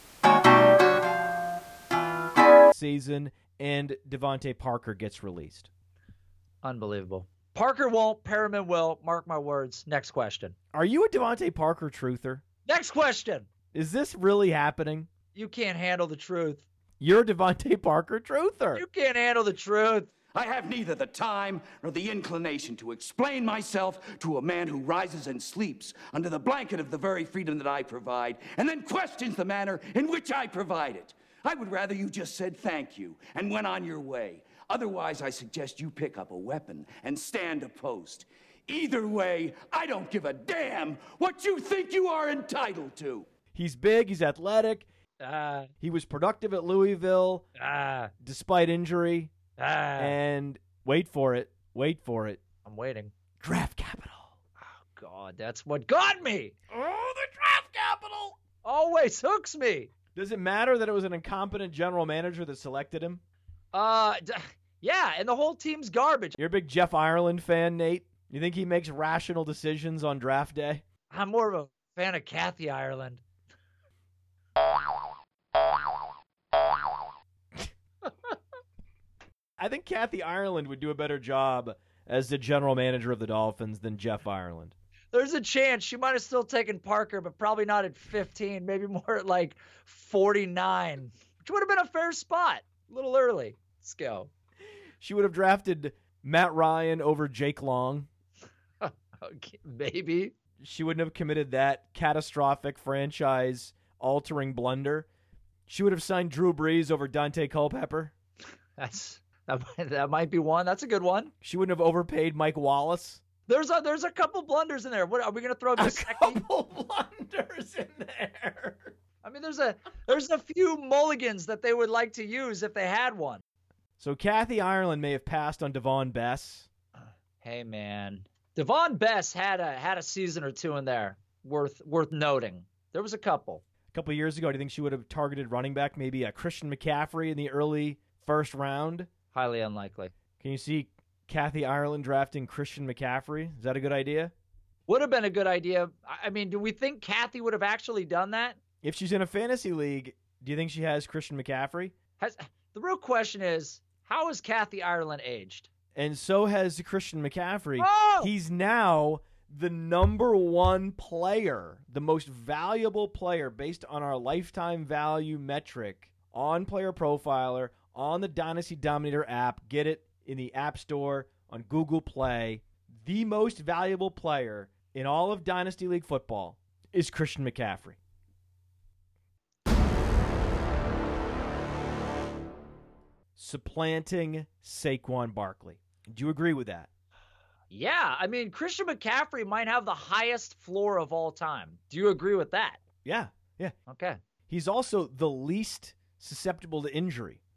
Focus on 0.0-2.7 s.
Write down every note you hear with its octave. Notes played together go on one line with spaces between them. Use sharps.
D#3 G#3 A#3 F#4 C#5
B2 G3 A3 D#4 F#4 G4
D3 G3 F#4 C#5
F3 F5
E3 F4
B3 C#4 E4 F4 G#4 D5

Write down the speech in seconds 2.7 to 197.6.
season and DeVante Parker gets released. Unbelievable. Parker won't. Perriman will. Mark my words. Next question. Are you a DeVante Parker truther? Next question. Is this really happening? You can't handle the truth. You're a DeVante Parker truther. You can't handle the truth. I have neither the time nor the inclination to explain myself to a man who rises and sleeps under the blanket of the very freedom that I provide and then questions the manner in which I provide it. I would rather you just said thank you and went on your way. Otherwise, I suggest you pick up a weapon and stand a post. Either way, I don't give a damn what you think you are entitled to. He's big, he's athletic, Ah, he was productive at Louisville ah, despite injury, ah. and wait for it, wait for it. I'm waiting. Draft capital. Oh, God, that's what got me. Oh, the draft capital. Always hooks me. Does it matter that it was an incompetent general manager that selected him? Uh, d- yeah, and the whole team's garbage. You're a big Jeff Ireland fan, Nate. You think he makes rational decisions on draft day? I'm more of a fan of Kathy Ireland. I think Kathy Ireland would do a better job as the general manager of the Dolphins than Jeff Ireland. There's a chance she might have still taken Parker, but probably not at 15, maybe more at like 49, which would have been a fair spot. A little early. Let's go. She would have drafted Matt Ryan over Jake Long. Okay, maybe. She wouldn't have committed that catastrophic franchise altering blunder. She would have signed Drew Brees over Daunte Culpepper. That's that, might- that might be one. That's a good one. She wouldn't have overpaid Mike Wallace. There's a there's a couple blunders in there. What are we gonna throw A couple blunders in there. I mean, there's a there's a few mulligans that they would like to use if they had one. So Kathy Ireland may have passed on Davone Bess. Hey man, Davone Bess had a had a season or two in there worth worth noting. There was a couple. A couple years ago, do you think she would have targeted running back, maybe a Christian McCaffrey in the early first round? Highly unlikely. Can you see Kathy Ireland drafting Christian McCaffrey? Is that a good idea? Would have been a good idea. I mean, do we think Kathy would have actually done that? If she's in a fantasy league, do you think she has Christian McCaffrey? Has the real question is how is Kathy Ireland aged? And so has Christian McCaffrey. Oh! He's now the number one player, the most valuable player based on our lifetime value metric on Player Profiler on the Dynasty Dominator app. Get it in the App Store on Google Play. The most valuable player in all of Dynasty League football is Christian McCaffrey. Supplanting Saquon Barkley. Do you agree with that? Yeah, I mean Christian McCaffrey might have the highest floor of all time. Do you agree with that? Yeah, yeah. Okay. He's also the least susceptible to injury.